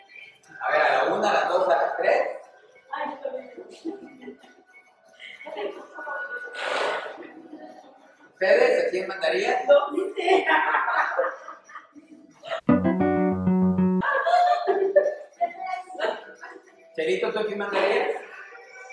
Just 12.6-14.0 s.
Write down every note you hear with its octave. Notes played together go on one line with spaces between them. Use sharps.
F#2 B3 D4
F#3 C4 E4
F#2 D4 F#4
F#3
F#2
F#3
F#2
F#3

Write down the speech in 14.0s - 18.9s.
Chelito, ¿tú a quién mandarías?